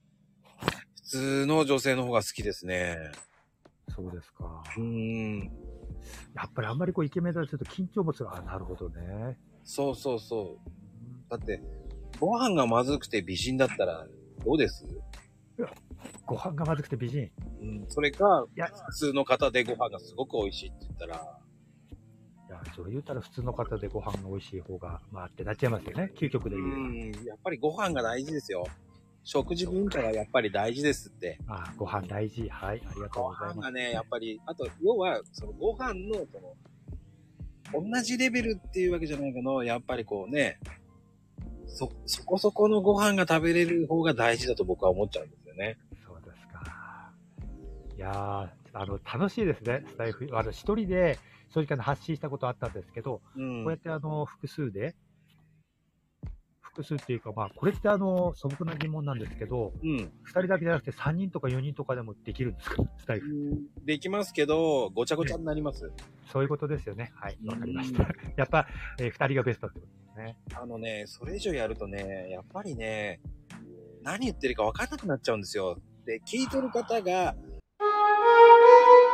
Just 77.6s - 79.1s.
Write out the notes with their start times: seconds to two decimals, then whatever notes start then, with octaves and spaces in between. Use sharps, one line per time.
77.81 G#4
78.22 A#4
78.64 B4